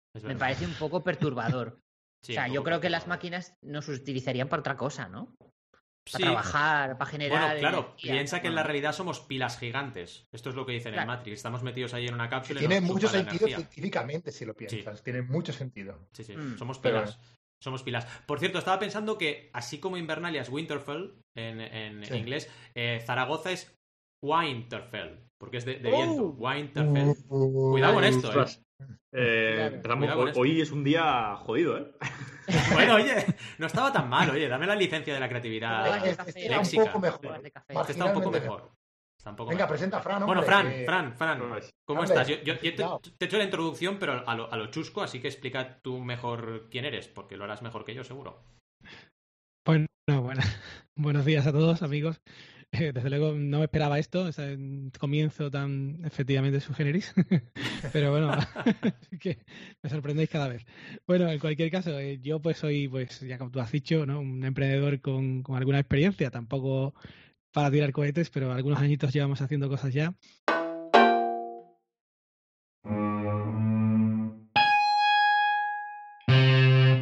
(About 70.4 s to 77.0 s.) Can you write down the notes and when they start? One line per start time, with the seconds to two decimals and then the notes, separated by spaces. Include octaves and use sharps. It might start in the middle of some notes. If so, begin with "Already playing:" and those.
70.48 E3
70.94 F3 A#3 G4
72.88 G#2
73.50 A2
74.56 G#5
76.29 C3